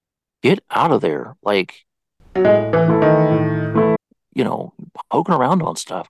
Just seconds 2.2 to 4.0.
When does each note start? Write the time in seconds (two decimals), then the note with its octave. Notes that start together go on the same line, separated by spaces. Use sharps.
2.35 F#3
2.44 A2 G#3
2.73 E3
2.88 E3 A3 E4 A4
3.02 D#3
3.31 A2
3.74 E3 A3 E4 A4